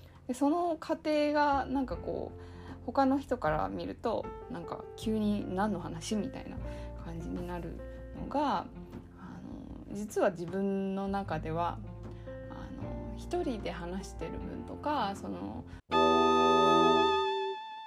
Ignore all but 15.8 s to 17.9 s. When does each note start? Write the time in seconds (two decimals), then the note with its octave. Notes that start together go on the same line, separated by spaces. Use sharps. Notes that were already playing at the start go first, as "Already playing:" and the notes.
15.92 E2 G4 A5 D#6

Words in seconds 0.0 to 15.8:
でその過程がなんかこう他の人から見るとなんか急に何の話みたいな感じになるのがあの実は自分の中ではあの一人で話してる分とかその